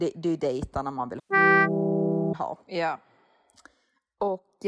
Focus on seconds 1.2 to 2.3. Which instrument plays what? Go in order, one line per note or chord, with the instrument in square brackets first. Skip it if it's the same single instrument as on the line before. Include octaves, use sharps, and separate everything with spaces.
[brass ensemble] E3 G3 [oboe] G4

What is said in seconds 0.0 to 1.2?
det, det är dejtarna man vill